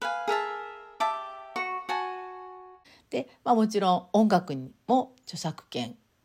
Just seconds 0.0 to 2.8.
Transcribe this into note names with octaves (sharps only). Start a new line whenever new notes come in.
B4 F5 G#5
G#4 A#4 E5 A5
G4 E5 A5 D6
F#4 C#6
F#4 G#5 A5